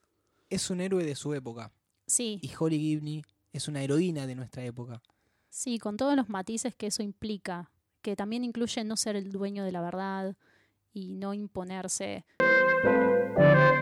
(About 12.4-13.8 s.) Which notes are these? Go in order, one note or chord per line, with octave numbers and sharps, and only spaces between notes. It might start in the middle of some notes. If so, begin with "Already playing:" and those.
Already playing: E3 G3 B3 C5
A2 G3 C4 F4 A4 B4
D3 F3 B3 E4 G4 D5
C5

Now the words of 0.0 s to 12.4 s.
Es un héroe de su época Sí, y Holly Gibney es una heroína de nuestra época. sí, con todos los matices que eso implica, que también incluye no ser el dueño de la verdad y no imponerse